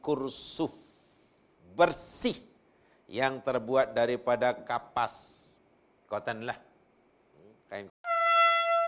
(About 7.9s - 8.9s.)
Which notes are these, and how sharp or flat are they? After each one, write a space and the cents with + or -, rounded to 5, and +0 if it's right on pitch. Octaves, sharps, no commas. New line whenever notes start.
E5 +35